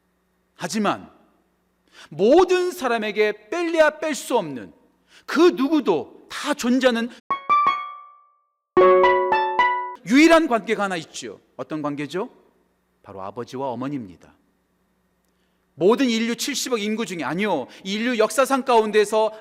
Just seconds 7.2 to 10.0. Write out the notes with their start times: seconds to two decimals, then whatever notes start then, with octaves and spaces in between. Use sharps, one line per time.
7.31 C#6
7.50 D6
7.67 C#6
8.77 F#4 C#5 C#6
9.03 B5
9.32 A5
9.59 B5